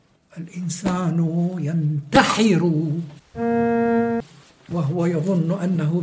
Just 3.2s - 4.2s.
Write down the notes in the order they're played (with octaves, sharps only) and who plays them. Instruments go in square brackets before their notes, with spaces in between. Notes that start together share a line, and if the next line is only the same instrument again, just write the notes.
[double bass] A#3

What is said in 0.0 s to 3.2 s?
الإنسان ينتحر